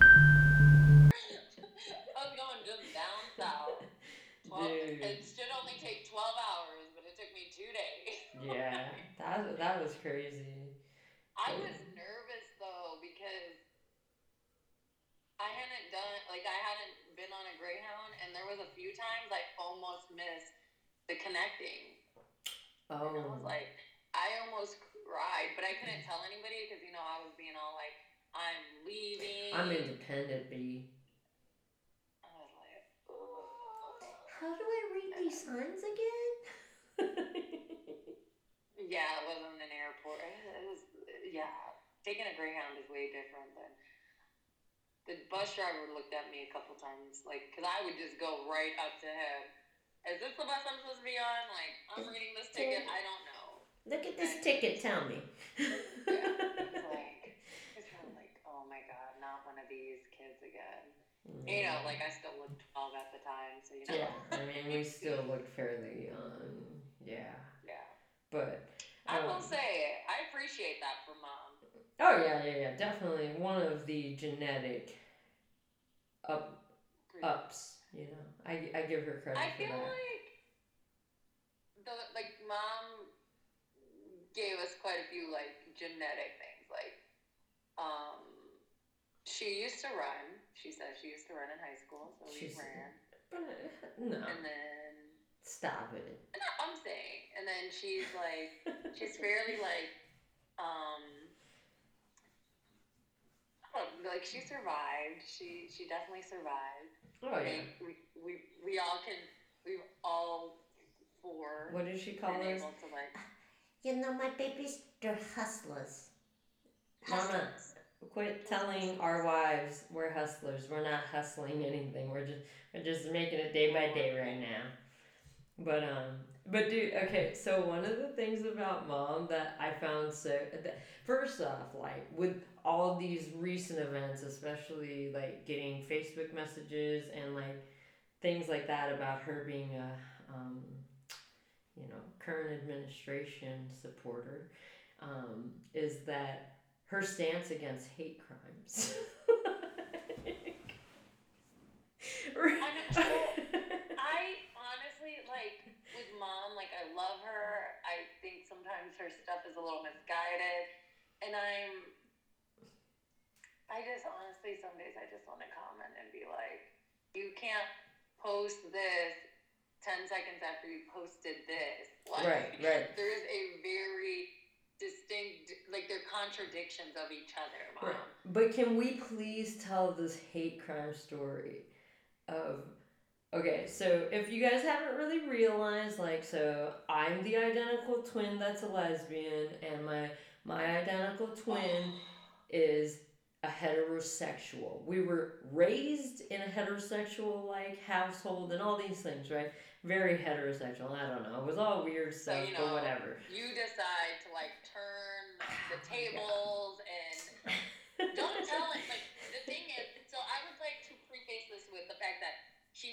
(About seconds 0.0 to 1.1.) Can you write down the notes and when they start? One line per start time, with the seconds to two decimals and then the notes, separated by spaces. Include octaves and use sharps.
0.01 G1 G6
0.16 D3
0.31 G1
0.45 G1
0.60 D3
0.75 G1
0.89 D3